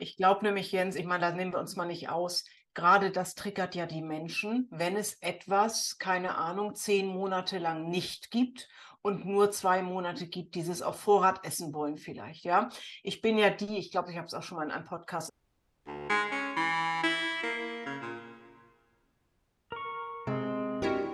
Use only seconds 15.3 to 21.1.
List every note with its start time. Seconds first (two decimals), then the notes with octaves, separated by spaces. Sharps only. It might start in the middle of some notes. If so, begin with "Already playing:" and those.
15.87 D2
16.10 G#3
16.32 C#4
16.56 E3
17.03 E4
17.43 A#3
17.86 C#3
18.02 A#2
19.72 A#4 C#6
20.27 C3 G#3 C4
20.82 D4 E4 F#4 G4 A#4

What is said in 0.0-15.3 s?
Ich glaube nämlich, Jens, ich meine, da nehmen wir uns mal nicht aus. Gerade das triggert ja die Menschen, wenn es etwas, keine Ahnung, zehn Monate lang nicht gibt und nur zwei Monate gibt, dieses auf Vorrat essen wollen vielleicht, ja. Ich bin ja die, ich glaube, ich habe es auch schon mal in einem Podcast